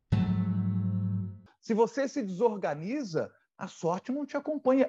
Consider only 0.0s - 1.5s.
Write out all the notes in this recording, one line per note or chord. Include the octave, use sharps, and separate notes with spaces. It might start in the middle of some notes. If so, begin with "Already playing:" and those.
G#2 F3 F#3 A3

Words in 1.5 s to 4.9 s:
Se você se desorganiza, a sorte não te acompanha.